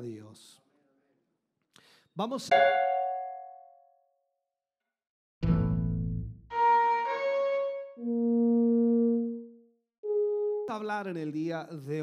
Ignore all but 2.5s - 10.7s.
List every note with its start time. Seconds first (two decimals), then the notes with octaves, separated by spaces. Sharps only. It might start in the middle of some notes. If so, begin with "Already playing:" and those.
2.51 C#5 F5 F#5
5.43 F#1 B1 A2 E3
6.52 A#4
7.07 C#5
7.99 A#3
10.04 G#4